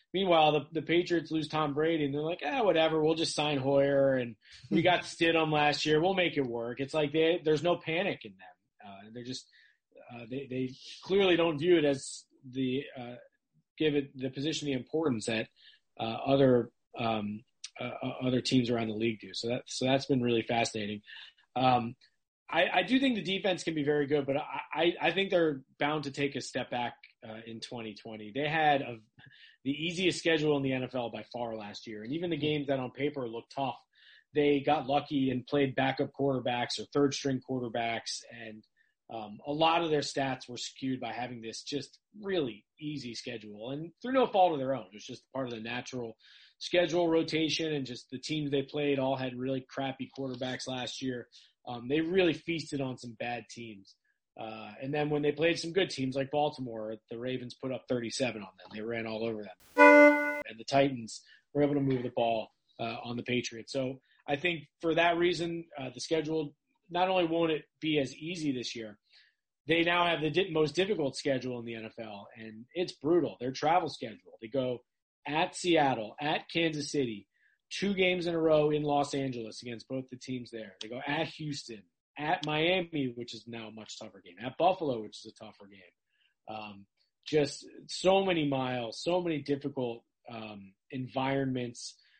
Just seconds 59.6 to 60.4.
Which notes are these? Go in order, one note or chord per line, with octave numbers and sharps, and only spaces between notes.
D4 B4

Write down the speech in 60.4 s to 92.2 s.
And the Titans were able to move the ball uh, on the Patriots. So I think for that reason, uh, the schedule, not only won't it be as easy this year, they now have the most difficult schedule in the NFL, and it's brutal. Their travel schedule. They go at Seattle, at Kansas City, two games in a row in Los Angeles against both the teams there. They go at Houston, at Miami, which is now a much tougher game, at Buffalo, which is a tougher game. Um, just so many miles, so many difficult um, environments,